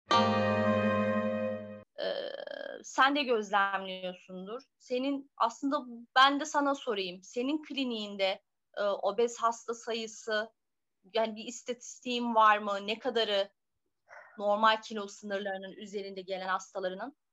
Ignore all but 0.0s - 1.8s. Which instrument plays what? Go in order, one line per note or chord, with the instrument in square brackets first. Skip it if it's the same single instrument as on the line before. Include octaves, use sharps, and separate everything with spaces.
[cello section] G#2 A3 D#5 [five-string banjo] A#3 G4 [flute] C5